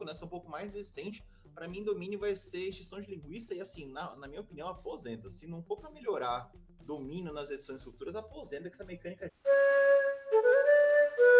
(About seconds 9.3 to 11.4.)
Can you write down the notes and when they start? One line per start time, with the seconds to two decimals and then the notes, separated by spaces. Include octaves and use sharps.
9.46 C#5
10.32 A4
10.43 B4
10.54 C#5
10.65 D5
11.18 B4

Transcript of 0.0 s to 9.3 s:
né? Ser um pouco mais decente, para mim, domínio vai ser extinção de linguiça e, assim, na, na minha opinião, aposenta. Se não for para melhorar domínio nas edições futuras, aposenta, que essa mecânica